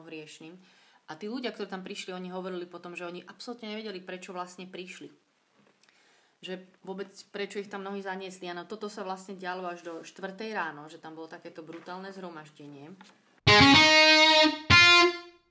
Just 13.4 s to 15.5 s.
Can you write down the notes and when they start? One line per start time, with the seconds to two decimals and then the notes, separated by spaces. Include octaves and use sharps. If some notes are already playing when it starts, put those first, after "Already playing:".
13.48 G#3
13.61 C#4
13.74 D#4
14.71 F4